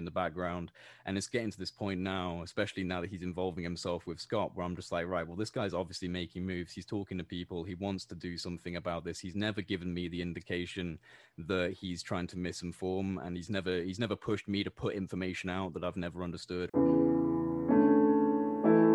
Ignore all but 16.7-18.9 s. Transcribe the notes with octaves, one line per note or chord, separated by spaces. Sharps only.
E2 C#3 E3
D3 A3 C#4
E3 A3 E4 A4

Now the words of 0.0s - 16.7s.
in the background. And it's getting to this point now, especially now that he's involving himself with Scott, where I'm just like, right, well, this guy's obviously making moves. He's talking to people. He wants to do something about this. He's never given me the indication that he's trying to misinform, and he's never he's never pushed me to put information out that I've never understood